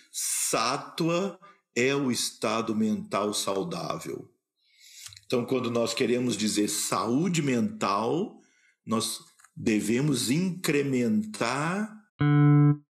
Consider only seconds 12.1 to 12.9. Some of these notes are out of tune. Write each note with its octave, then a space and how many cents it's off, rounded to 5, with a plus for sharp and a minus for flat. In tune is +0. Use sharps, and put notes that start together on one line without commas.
D3 -5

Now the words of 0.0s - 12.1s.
Sattva é o estado mental saudável. Então, quando nós queremos dizer saúde mental, nós devemos incrementar